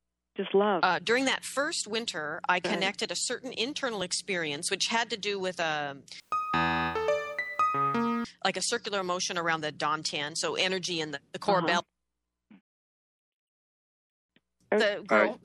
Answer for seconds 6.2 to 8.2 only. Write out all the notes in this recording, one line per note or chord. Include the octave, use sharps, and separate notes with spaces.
D#6
E2
A4
D5
B6
D#6
C#3
A#3